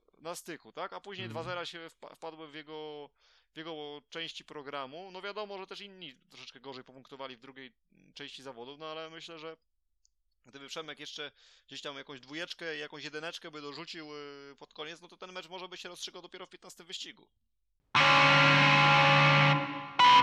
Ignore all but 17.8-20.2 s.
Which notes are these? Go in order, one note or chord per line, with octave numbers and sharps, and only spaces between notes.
D3 C#4
C3 B4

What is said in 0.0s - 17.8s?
Na styku, tak? A później Mhm. 2-0 się wpa- wpadły w jego, w jego części programu. No wiadomo, że też inni troszeczkę gorzej popunktowali w drugiej części zawodów, no ale myślę, że Gdyby Przemek jeszcze gdzieś tam jakąś dwójeczkę, jakąś jedyneczkę by dorzucił yy, pod koniec, no to ten mecz może by się rozstrzygał dopiero w 15 wyścigu.